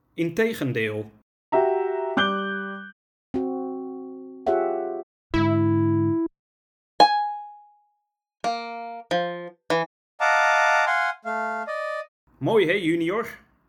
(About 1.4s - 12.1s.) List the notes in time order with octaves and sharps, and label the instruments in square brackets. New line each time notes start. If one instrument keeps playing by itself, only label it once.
[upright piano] F#4 G4 E5 A#5
G3 D6 F#6 G6 G7
[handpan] C4 F#4
F4 G4 G#4 C#5 E5 F#5
[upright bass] G#2 D3 [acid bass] E4
[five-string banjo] G#5
A#3
F3
E3
[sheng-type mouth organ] D#5 F5 F#5 A5 A#5 D6
F5 F#5 G#5 C6
A3 F5
D5 D#5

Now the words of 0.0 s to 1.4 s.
Integendeel.